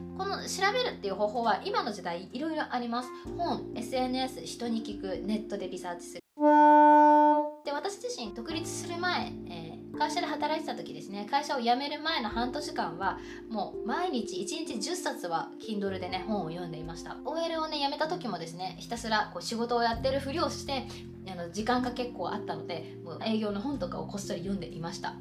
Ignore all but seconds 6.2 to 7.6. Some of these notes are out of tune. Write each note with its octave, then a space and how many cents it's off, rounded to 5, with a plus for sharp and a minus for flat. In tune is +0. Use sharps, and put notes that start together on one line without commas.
D4 +30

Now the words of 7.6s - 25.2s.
で私自身独立する前、えー会社で働いてた時ですね。会社を辞める前の半年間はもう毎日1日10冊は Kindle でね本を読んでいました。OL をね辞めた時もですねひたすらこう仕事をやってるふりをして あの時間が結構あったのでもう営業の本とかをこっそり読んでいました。